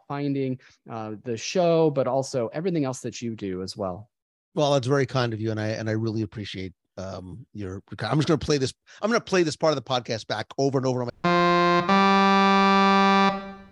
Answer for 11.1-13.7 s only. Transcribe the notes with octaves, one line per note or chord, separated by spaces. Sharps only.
F3
G3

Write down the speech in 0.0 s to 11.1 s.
finding uh, the show, but also everything else that you do as well. Well, that's very kind of you, and I and I really appreciate um your. I'm just going to play this. I'm going to play this part of the podcast back over and over.